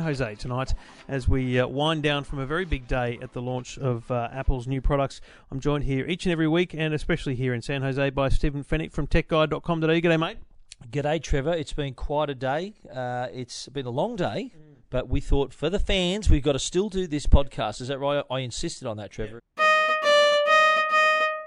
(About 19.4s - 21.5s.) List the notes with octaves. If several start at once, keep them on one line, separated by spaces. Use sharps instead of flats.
D#5
D5
D#5
D#5